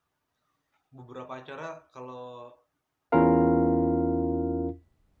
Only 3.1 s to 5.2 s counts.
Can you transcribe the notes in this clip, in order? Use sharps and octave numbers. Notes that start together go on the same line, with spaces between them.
E2 C#4 E4 F4 A#4 F5